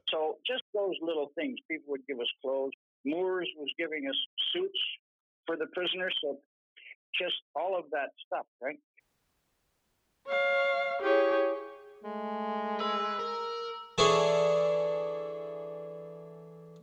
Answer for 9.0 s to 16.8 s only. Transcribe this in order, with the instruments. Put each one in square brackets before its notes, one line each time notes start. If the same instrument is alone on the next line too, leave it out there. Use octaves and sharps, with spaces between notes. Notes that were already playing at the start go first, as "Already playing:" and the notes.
[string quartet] C#5 F5
E4 G4 G#4 C#5
[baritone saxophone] G#3 [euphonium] A3
[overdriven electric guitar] B4 [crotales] E6
[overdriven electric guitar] A#4
[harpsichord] D3 E3 D4 E4 G#4 C#5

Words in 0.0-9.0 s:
So just those little things. People would give us clothes. Moores was giving us suits for the prisoners. So just all of that stuff, right?